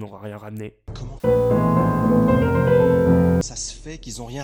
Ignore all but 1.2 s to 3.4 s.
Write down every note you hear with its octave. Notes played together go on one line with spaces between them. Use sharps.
A#1 B4
A2 E3 G#3 B3
A#1 C5
A2 E3 G#3 B3
F1 C5
A#4
F2 C3 C5
B4
F1 A4
F2 C3